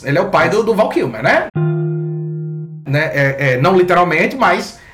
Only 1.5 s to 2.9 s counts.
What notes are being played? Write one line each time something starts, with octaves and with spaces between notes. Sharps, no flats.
D#3 F4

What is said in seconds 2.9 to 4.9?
né? É, é, não literalmente, mas